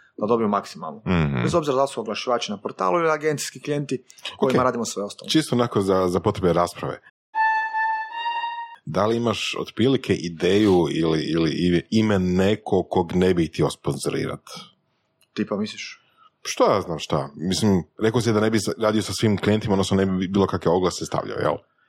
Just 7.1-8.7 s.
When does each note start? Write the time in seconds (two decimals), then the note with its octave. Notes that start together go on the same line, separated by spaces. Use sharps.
7.35 A5
7.74 A5
8.12 A#5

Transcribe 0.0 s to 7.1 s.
da dobijem maksimalno. Mhm. Bez obzira da su oglašivači na portalu ili agencijski klijenti kojima Ok. radimo sve ostalo. Čisto onako za, za potrebe rasprave.